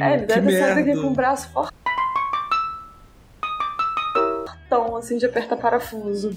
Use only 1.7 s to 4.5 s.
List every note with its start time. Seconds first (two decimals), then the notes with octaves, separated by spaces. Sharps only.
1.86 B5
1.98 C6
2.16 C#6
2.33 D6
2.52 E6
3.43 D#6
3.60 D6
3.79 E6
3.97 D#6
4.15 E4 G4 A#4 C#5 E6